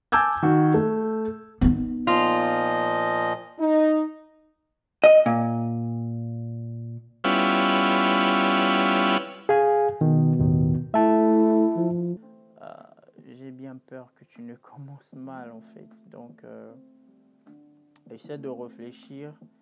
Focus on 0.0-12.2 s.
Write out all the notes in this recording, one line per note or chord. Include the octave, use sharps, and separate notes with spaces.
G#5 A5 D6 E6 G6 G#6
D#3 F#4
A3
B3 D#4
A#2 F3 F4 D#5
D#4
D#5
A#2
G3 B3 C#4 E4 F4
G#4 F5 G#5
B2 D#3
D#2 A2 D#3
A3 E4 E5 A5
F3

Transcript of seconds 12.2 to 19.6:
euh, j'ai bien peur que tu ne commences mal en fait. Donc, essaie de réfléchir